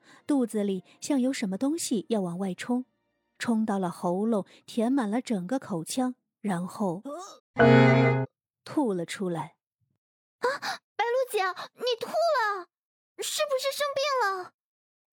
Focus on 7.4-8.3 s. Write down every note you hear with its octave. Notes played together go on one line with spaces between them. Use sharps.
C3 A#3 G#4 E5 F#6